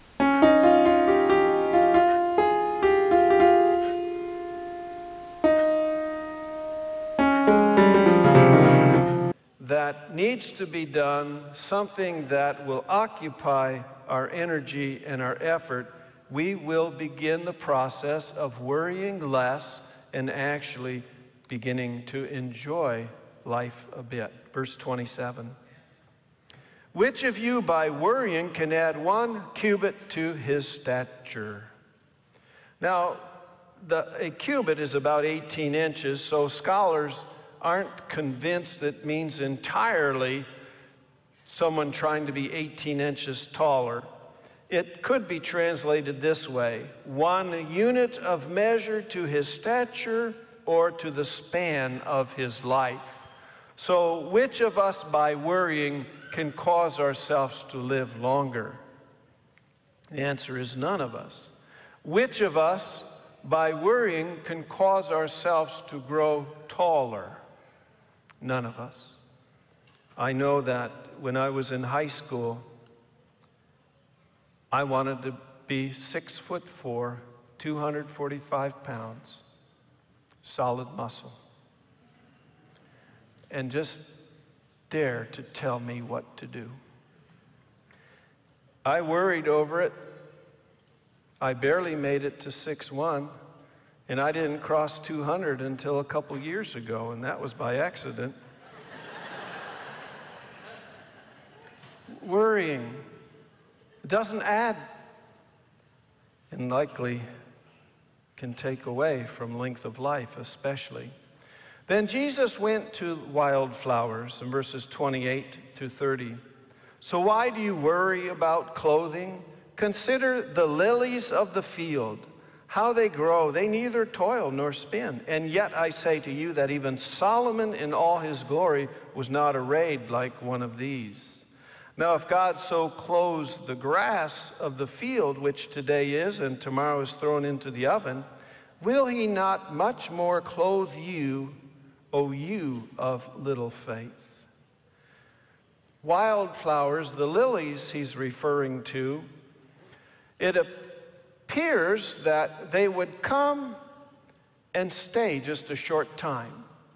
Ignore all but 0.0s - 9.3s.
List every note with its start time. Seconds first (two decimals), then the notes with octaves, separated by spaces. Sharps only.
0.20 C#4
0.42 D#4
0.63 F4
0.86 F4
1.08 G4
1.30 G4
1.73 F4
1.94 F4
2.38 G#4
2.83 G4
3.11 F4
3.30 G4
3.40 F4
5.44 D#4
7.19 C#4
7.47 G#3
7.77 G3
7.94 G3
8.06 F3
8.24 C#3
8.35 C3
8.53 D#3
8.64 C#3
8.94 F3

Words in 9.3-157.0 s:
that needs to be done, something that will occupy our energy and our effort, we will begin the process of worrying less and actually beginning to enjoy life a bit. Verse 27. Which of you by worrying can add one cubit to his stature? Now, the, a cubit is about 18 inches, so scholars aren't convinced it means entirely someone trying to be 18 inches taller. It could be translated this way one unit of measure to his stature or to the span of his life. So, which of us by worrying can cause ourselves to live longer? The answer is none of us. Which of us by worrying can cause ourselves to grow taller? None of us. I know that when I was in high school, I wanted to be six foot four, 245 pounds, solid muscle. And just dare to tell me what to do. I worried over it. I barely made it to six one. And I didn't cross 200 until a couple years ago, and that was by accident. Worrying doesn't add and likely can take away from length of life, especially. Then Jesus went to wildflowers in verses 28 to 30. So why do you worry about clothing? Consider the lilies of the field how they grow. They neither toil nor spin. And yet I say to you that even Solomon in all his glory was not arrayed like one of these. Now, if God so clothes the grass of the field, which today is and tomorrow is thrown into the oven, will he not much more clothe you, O you of little faith? Wildflowers, the lilies he's referring to, it appears that they would come and stay just a short time.